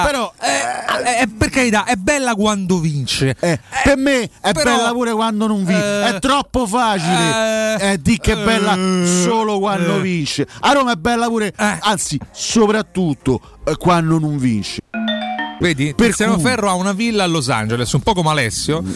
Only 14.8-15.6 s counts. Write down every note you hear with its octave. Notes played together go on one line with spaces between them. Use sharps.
A3
D#5
F#5
D4